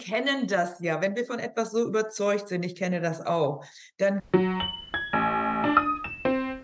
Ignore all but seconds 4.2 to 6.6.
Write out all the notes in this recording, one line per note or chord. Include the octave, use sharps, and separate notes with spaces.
F#3
F#7
G#6
A1
D4
D#6
E7
C4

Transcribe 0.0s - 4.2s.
kennen das ja. Wenn wir von etwas so überzeugt sind, ich kenne das auch, dann